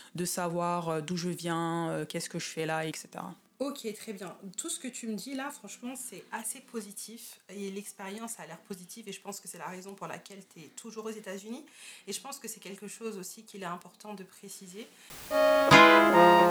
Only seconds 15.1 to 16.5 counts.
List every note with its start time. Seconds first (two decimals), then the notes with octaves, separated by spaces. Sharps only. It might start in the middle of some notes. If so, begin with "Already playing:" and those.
15.33 C#4 D#5
15.71 G#3 E4 F4 G#4 B4
16.14 F3 A#5